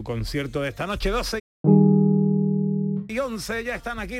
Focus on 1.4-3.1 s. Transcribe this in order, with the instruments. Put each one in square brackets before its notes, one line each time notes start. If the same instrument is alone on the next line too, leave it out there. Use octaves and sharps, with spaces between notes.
[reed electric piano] D#3 G3 G#4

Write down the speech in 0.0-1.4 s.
concierto de esta noche 12